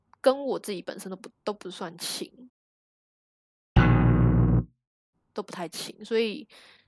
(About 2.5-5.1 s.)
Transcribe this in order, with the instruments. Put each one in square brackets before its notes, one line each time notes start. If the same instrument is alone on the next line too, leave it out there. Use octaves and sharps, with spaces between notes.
[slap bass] A#1 B2 D#3